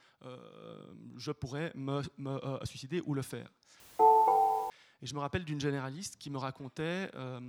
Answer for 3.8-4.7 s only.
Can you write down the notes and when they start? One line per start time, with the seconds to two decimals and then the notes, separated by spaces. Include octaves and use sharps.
3.99 A4 F#5 A5
4.27 B4 G5 B5